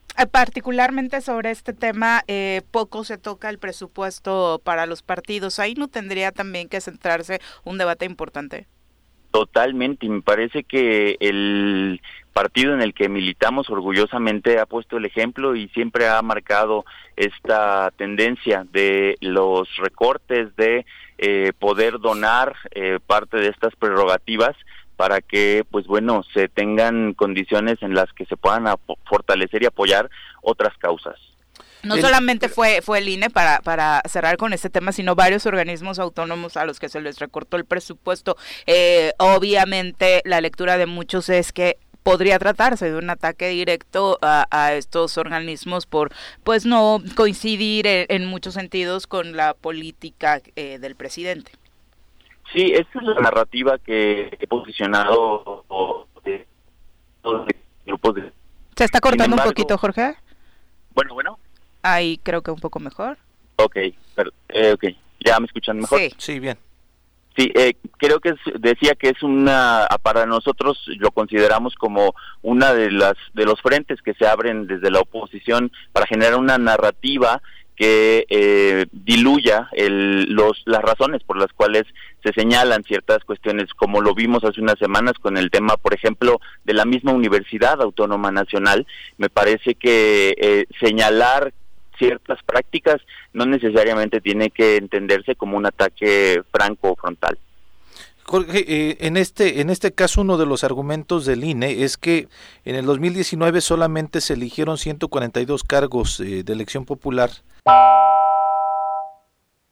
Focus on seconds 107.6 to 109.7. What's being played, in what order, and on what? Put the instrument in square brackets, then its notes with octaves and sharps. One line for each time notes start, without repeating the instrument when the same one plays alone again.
[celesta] D#5 G5 B5 E6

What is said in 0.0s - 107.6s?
Eh, particularmente sobre este tema, eh, poco se toca el presupuesto para los partidos. Ahí no tendría también que centrarse un debate importante. Totalmente, me parece que el partido en el que militamos orgullosamente ha puesto el ejemplo y siempre ha marcado esta tendencia de los recortes, de eh, poder donar parte de estas prerrogativas para que pues bueno se tengan condiciones en las que se puedan fortalecer y apoyar otras causas. No solamente fue, fue el INE para, para cerrar con este tema, sino varios organismos autónomos a los que se les recortó el presupuesto. Eh, obviamente la lectura de muchos es que podría tratarse de un ataque directo a, estos organismos por pues no coincidir en, muchos sentidos con la política eh, del presidente. Sí, esta es la narrativa que he posicionado de, grupos de... ¿Se está cortando un poquito, Jorge? Bueno, bueno. Ahí creo que un poco mejor. Ok, pero, eh, okay. ¿ya me escuchan mejor? Sí, sí bien. Sí, eh, creo que decía que es una, para nosotros lo consideramos como una de las de los frentes que se abren desde la oposición para generar una narrativa que eh, diluya los, las razones por las cuales se señalan ciertas cuestiones, como lo vimos hace unas semanas con el tema, por ejemplo, de la misma Universidad Autónoma Nacional. Me parece que eh, señalar ciertas prácticas no necesariamente tiene que entenderse como un ataque franco o frontal. Jorge, eh, en este en este caso uno de los argumentos del INE es que en el 2019 solamente se eligieron 142 cargos de elección popular